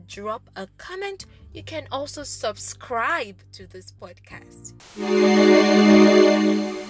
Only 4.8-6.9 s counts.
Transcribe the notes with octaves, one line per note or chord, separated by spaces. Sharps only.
G#3 D#4 F#4 D5 C7